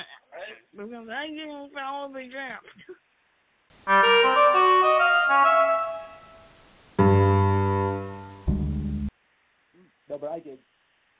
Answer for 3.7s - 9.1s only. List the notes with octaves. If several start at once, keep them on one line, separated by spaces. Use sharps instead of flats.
G3
A#4
C4
D5
F#4
D#5
F5
C#4
E5
G2
D2 D3 G3 G#3